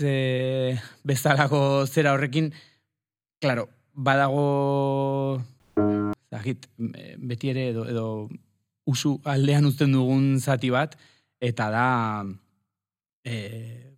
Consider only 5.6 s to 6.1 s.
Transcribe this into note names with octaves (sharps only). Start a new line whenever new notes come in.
G#2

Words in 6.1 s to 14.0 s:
zagit, e, beti ere edo, edo usu aldean uzten dugun zati bat, eta da e,